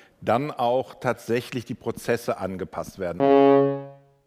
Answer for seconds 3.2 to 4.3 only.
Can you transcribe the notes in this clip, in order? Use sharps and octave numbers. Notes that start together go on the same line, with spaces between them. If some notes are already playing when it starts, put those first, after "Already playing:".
Already playing: C#3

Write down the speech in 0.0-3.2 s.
dann auch tatsächlich die Prozesse angepasst werden.